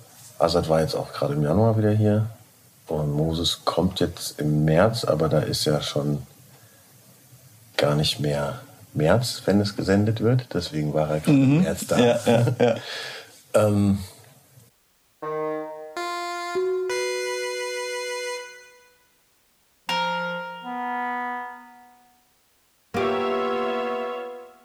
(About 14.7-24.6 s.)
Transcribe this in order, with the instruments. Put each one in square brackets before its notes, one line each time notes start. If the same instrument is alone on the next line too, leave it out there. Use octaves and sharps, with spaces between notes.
[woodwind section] D#3
[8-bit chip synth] F4
[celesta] F#4
[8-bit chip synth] B4 C7
[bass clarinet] F3 [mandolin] A#4
[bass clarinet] B3
[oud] A#3 G4 [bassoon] B3 [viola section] F4 C#5 E5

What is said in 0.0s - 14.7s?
Azad war jetzt auch gerade im Januar wieder hier. Und Moses kommt jetzt im März, aber da ist ja schon gar nicht mehr März, wenn es gesendet wird. Deswegen war er gerade im März da. ja, ja. Ähm,